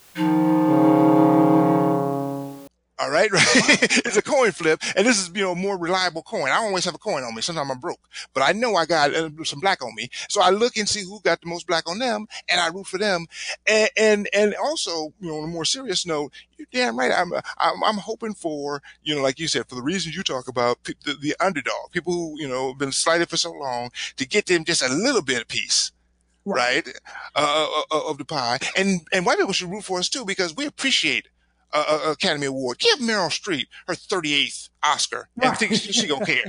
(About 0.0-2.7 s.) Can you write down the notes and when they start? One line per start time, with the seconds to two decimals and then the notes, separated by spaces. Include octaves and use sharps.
0.17 D#3 F3 D#4
0.69 C#3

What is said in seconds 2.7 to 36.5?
All right, right. it's a coin flip, and this is you know more reliable coin. I always have a coin on me. Sometimes I'm broke, but I know I got uh, some black on me, so I look and see who got the most black on them, and I root for them. And and, and also, you know, on a more serious note, you're damn right. I'm, I'm I'm hoping for you know, like you said, for the reasons you talk about, the, the underdog, people who you know have been slighted for so long, to get them just a little bit of peace. Right, uh, uh, of the pie, and and white people should root for us too because we appreciate uh, uh, Academy Award. Give Meryl Streep her 38th Oscar and think she, she gonna care.